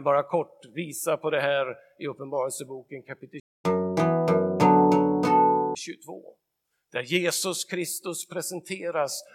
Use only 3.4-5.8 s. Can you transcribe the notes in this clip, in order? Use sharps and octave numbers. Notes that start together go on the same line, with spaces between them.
F#2
E3 B3
F#2
D3 F#3 B3
F#3
B3 F#4 A4